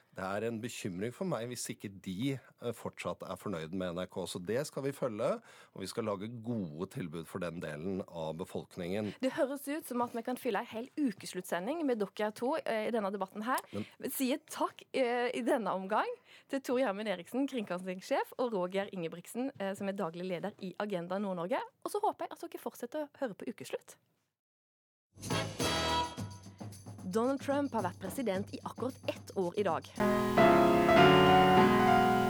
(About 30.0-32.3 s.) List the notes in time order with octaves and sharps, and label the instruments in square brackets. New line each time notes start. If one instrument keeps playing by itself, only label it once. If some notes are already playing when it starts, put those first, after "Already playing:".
Already playing: [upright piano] B2 G#3 D#5
E2 C#3 F3 G#3 E5
E5
F#2 D3 F#3 F5
F#5
B2 G#3
F#5
F5